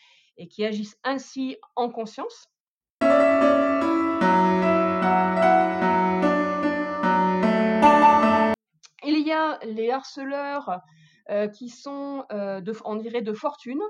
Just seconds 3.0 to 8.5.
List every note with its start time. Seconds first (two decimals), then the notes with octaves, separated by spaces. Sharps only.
3.01 C#4 E5
3.10 D5
3.20 E5
3.41 C#4 D5
3.81 E4
4.21 F#3
4.62 E4 E5
5.02 F#3 F#5
5.36 E5
5.41 E4 F#5
5.82 F#3
6.22 D4
6.63 D4
7.03 F#3
7.43 A3
7.82 D4 A5
8.02 A5
8.23 A3